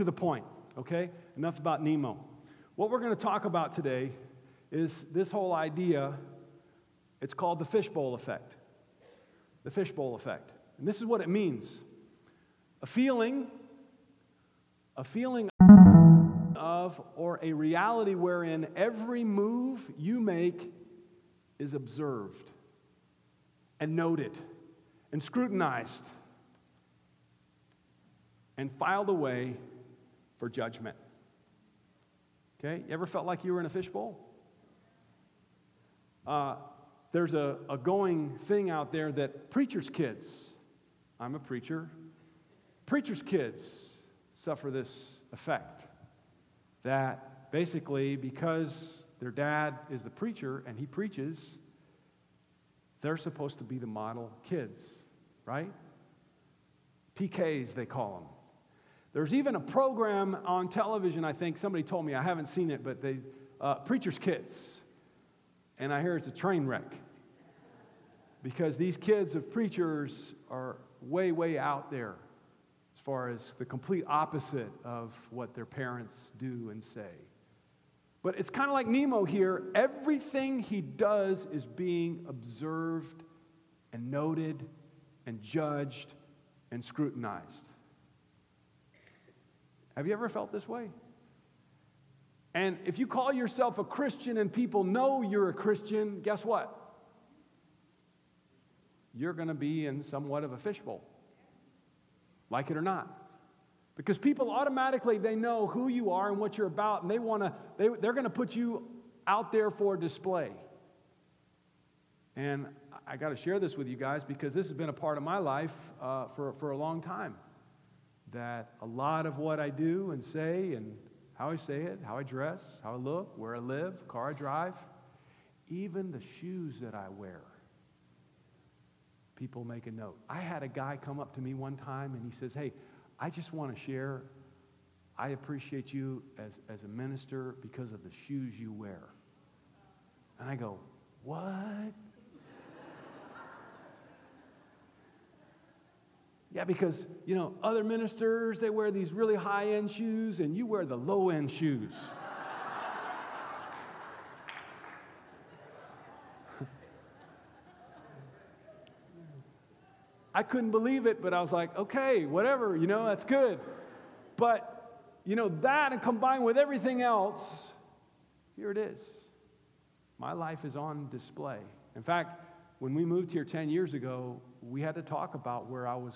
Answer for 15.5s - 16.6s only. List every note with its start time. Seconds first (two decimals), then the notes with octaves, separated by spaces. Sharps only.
15.60 F#3
15.69 G#3
15.77 F#3
15.86 G2
15.94 E3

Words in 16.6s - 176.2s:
of, or a reality wherein every move you make is observed and noted and scrutinized and filed away for judgment. Okay? You ever felt like you were in a fishbowl? Uh, there's a, a going thing out there that preachers' kids, I'm a preacher, Preachers' kids suffer this effect that basically, because their dad is the preacher and he preaches, they're supposed to be the model kids, right? PKs, they call them. There's even a program on television, I think, somebody told me, I haven't seen it, but they, uh, Preacher's Kids. And I hear it's a train wreck. Because these kids of preachers are way, way out there as far as the complete opposite of what their parents do and say. But it's kind of like Nemo here. Everything he does is being observed and noted and judged and scrutinized. Have you ever felt this way? And if you call yourself a Christian and people know you're a Christian, guess what? You're going to be in somewhat of a fishbowl like it or not. Because people automatically they know who you are and what you're about, and they want to they, they're going to put you out there for display. And I got to share this with you guys because this has been a part of my life uh, for, for a long time. That a lot of what I do and say, and how I say it, how I dress, how I look, where I live, car I drive, even the shoes that I wear people make a note. I had a guy come up to me one time and he says, Hey, I just want to share. I appreciate you as, as a minister because of the shoes you wear. And I go, What? Yeah, because, you know, other ministers, they wear these really high end shoes and you wear the low end shoes. I couldn't believe it, but I was like, okay, whatever, you know, that's good. But you know, that and combined with everything else, here it is. My life is on display. In fact, when we moved here 10 years ago, we had to talk about where I was